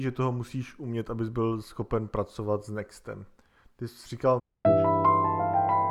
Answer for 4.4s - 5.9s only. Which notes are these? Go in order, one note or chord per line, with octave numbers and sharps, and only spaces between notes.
G2 E3 G3 E5
B5
C6
A5
F5
G5
B5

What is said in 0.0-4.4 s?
že toho musíš umět, abys byl schopen pracovat s Nextem? Ty jsi říkal,